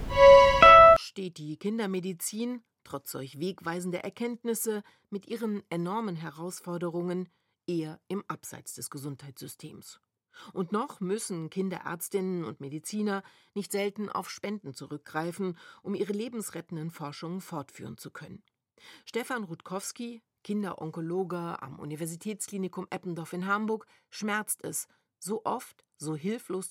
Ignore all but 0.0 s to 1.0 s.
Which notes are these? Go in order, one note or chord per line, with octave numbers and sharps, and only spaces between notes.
C#5 B5
E5